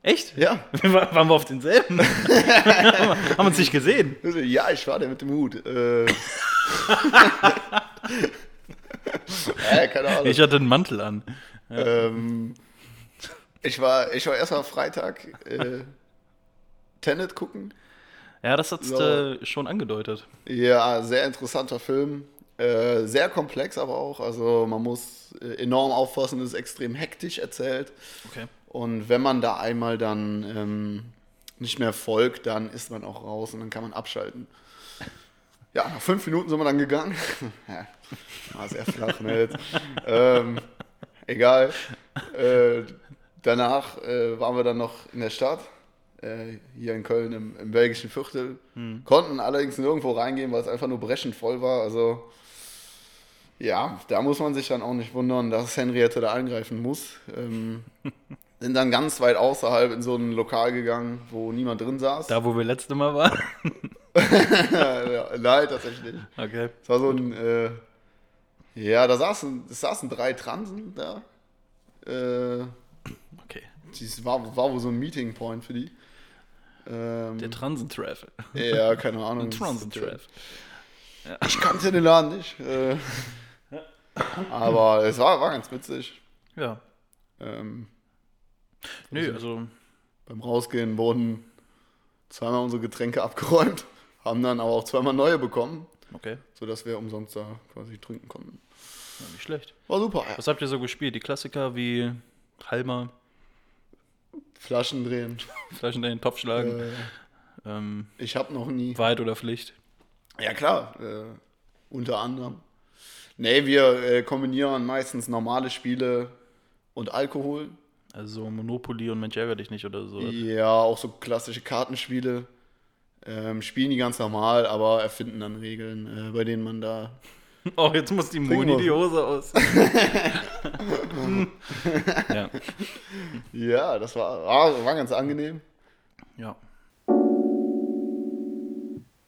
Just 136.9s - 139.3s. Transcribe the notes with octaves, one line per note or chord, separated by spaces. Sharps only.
A3 A#3 C#4 D4 F4 F#4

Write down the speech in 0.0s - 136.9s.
Echt? Ja. Wir war- waren wir auf denselben? haben uns nicht gesehen. Ja, ich war der mit dem Hut. Äh. äh, keine Ahnung. Ich hatte einen Mantel an. Ähm, ich war, ich war erstmal Freitag äh, Tenet gucken. Ja, das hat's So. äh, schon angedeutet. Ja, sehr interessanter Film. Äh, sehr komplex aber auch. Also man muss äh, enorm aufpassen, es ist extrem hektisch erzählt. Okay. Und wenn man da einmal dann ähm, nicht mehr folgt, dann ist man auch raus und dann kann man abschalten. Ja, nach fünf Minuten sind wir dann gegangen. ja, war sehr flach, ne? Ähm, egal. Äh, danach äh, waren wir dann noch in der Stadt, äh, hier in Köln im, im belgischen Viertel. Konnten allerdings nirgendwo reingehen, weil es einfach nur brechend voll war. Also ja, da muss man sich dann auch nicht wundern, dass Henriette da eingreifen muss. Ähm, sind dann ganz weit außerhalb in so ein Lokal gegangen, wo niemand drin saß. Da, wo wir letzte Mal waren. nein, tatsächlich. Okay. Es war so ein, äh, ja, da saßen, es saßen drei Transen da. Äh, Okay. das war, war wohl so ein Meeting Point für die. Ähm, Der Transentreff. ja, keine Ahnung. Transentreff. Ich kannte den Laden nicht. Äh, aber es war, war ganz witzig. Ja. Ähm, Nö, also beim Rausgehen wurden zweimal unsere Getränke abgeräumt, haben dann aber auch zweimal neue bekommen, okay. sodass wir umsonst da quasi trinken konnten. Ja, nicht schlecht. War super. Was habt ihr so gespielt? Die Klassiker wie Halmer, Flaschen drehen. Flaschen den Topf schlagen, Äh, ähm, ich habe noch nie. Wahrheit oder Pflicht? Ja, klar. Äh, unter anderem. Nee, wir äh, kombinieren meistens normale Spiele und Alkohol. Also Monopoly und Mensch ärger dich nicht oder so. Ja, auch so klassische Kartenspiele. Ähm, spielen die ganz normal, aber erfinden dann Regeln, äh, bei denen man da. Oh, jetzt muss die Moni die Hose aus. ja. Ja, das war, war, war ganz angenehm. Ja.